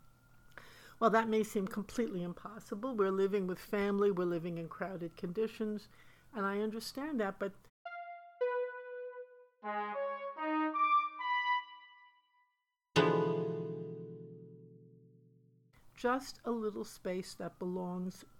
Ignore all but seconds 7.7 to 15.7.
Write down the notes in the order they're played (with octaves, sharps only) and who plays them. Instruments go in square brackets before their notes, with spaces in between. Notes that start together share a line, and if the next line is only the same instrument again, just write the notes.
[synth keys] F5
B4
[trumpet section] G#3
C#5
D#4
D6
B5
[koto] B2 D3 E3 F3 G#3 B3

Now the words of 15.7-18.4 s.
just a little space that belongs